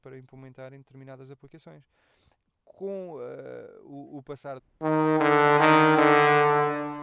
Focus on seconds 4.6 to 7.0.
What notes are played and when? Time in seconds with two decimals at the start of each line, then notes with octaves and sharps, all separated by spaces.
4.82 D#3
5.20 D3
5.60 D#3
5.98 D3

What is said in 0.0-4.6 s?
para implementar em determinadas aplicações. Com uh, o, o, passar